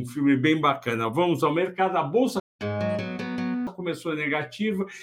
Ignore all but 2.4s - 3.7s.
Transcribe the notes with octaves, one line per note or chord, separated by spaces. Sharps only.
G#2 G#3
F#3
F#3 B3
F#3 B3
F#3